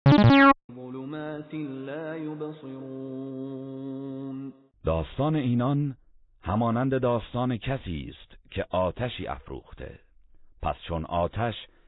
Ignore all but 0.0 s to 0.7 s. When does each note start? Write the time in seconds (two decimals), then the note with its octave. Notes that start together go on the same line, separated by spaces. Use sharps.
0.06 C#3
0.12 D4
0.18 G#3
0.24 A#2
0.30 C#4